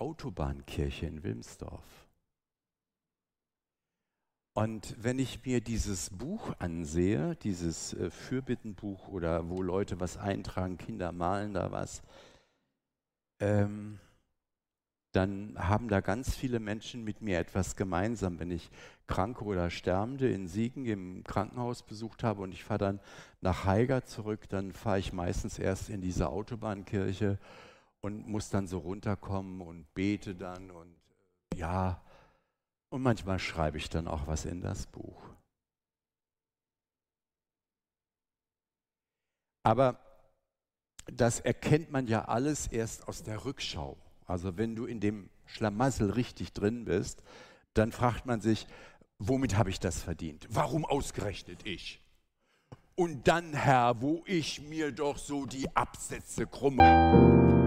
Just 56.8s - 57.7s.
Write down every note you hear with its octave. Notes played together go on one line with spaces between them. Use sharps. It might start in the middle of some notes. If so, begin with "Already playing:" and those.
Already playing: E2 G5
C3 F3 A#3